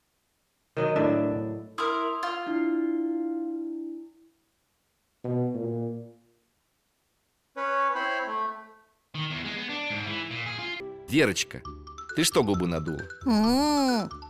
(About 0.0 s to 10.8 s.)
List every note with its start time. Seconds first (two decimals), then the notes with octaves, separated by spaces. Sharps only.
0.77 D#3 F#3 D#5
0.96 A2 D4 E5
1.78 E4 A#4 C6 D#6 E6
2.23 F4
2.47 D4 E4
5.24 B2
5.54 A#2
7.57 C#4 B4 C#5
7.95 C4 E4 C5 C#5 B5
8.27 A3
9.15 D#3
9.30 E2
9.45 G#3
9.57 B3
9.69 D4
9.91 G#2
10.06 E3
10.31 A#2
10.46 G#4
10.59 F4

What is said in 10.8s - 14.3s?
Верочка, ты что губы надула? М-м,